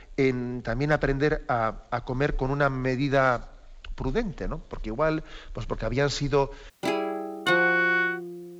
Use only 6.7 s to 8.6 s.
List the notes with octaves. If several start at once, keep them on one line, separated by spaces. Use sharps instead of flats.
G3 E4 G#4
F3 F#4 F#5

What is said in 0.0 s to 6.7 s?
en también aprender a comer con una medida prudente, ¿no? Porque igual, pues porque habían sido,